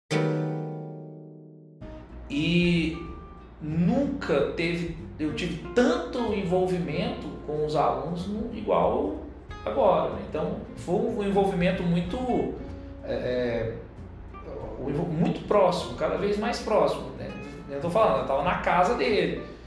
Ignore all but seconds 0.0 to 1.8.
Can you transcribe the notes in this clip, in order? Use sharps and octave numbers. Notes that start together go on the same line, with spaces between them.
D#3 F#3 G3 A3 B3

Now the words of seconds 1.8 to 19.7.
E nunca teve, eu tive tanto envolvimento com os alunos no- igual agora. né? Então foi um envolvimento muito é, é, muito próximo, cada vez mais próximo. Né? Eu estou falando, eu estava na casa dele.